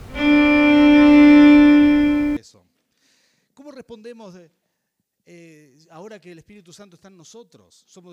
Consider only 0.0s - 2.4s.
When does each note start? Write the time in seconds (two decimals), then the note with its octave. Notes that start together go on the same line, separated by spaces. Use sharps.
0.13 C4 D4